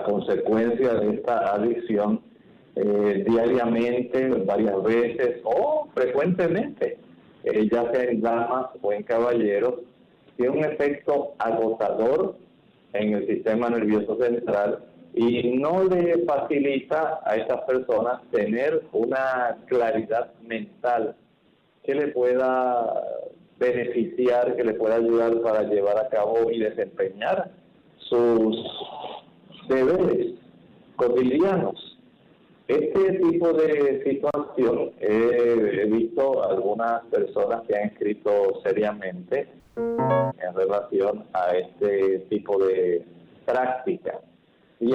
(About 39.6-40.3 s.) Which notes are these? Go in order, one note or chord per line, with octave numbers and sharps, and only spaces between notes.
A#3
C3
C#5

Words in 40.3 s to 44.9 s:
en relación a este tipo de práctica. Y